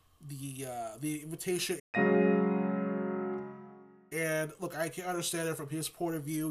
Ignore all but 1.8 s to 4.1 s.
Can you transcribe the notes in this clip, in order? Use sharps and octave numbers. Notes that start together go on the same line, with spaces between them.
C#3 F#3 G#3 F5 A#6 D#7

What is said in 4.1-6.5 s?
And look, I can understand it from his point of view.